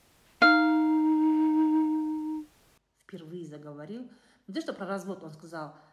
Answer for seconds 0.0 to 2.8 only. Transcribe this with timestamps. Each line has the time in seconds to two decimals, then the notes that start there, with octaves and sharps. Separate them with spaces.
0.42 D#4 F5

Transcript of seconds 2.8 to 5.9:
впервые заговорил. Не то что про развод он сказал